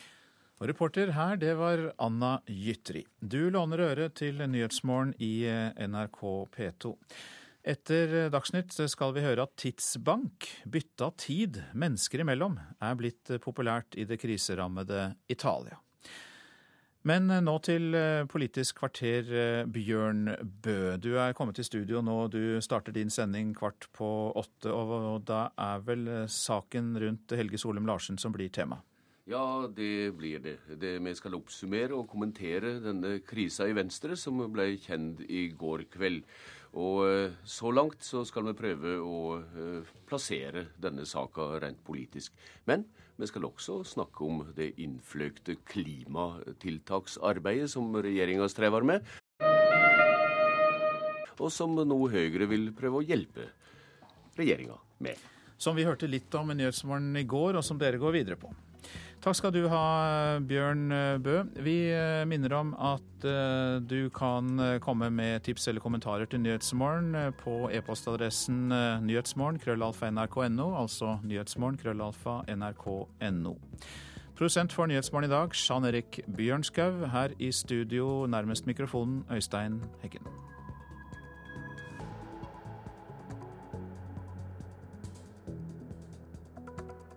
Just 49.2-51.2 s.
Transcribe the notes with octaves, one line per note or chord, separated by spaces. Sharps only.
D#5
F5
D#5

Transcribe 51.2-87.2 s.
og som nå Høyre vil prøve å hjelpe regjeringa med. Som vi hørte litt om i Nyhetsmorgen i går, og som dere går videre på. Takk skal du ha, Bjørn Bø. Vi eh, minner om at eh, du kan eh, komme med tips eller kommentarer til Nyhetsmorgen på e-postadressen nyhetsmorgen krøllalfa nrk.no, altså nyhetsmorgen krøllalfa nrk.no. Produsent for Nyhetsmorgen i dag, Jan Erik Bjørnskaug. Her i studio nærmest mikrofonen, Øystein Heggen.